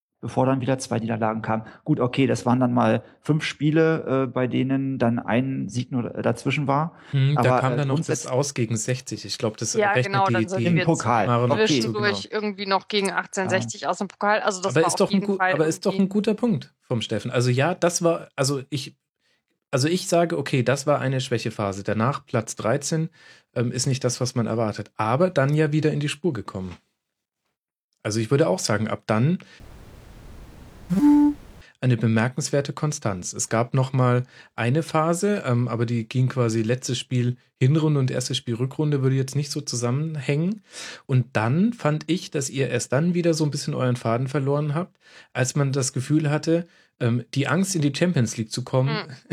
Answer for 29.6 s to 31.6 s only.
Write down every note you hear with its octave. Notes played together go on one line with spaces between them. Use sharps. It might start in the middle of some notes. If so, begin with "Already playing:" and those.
F3
G3
D4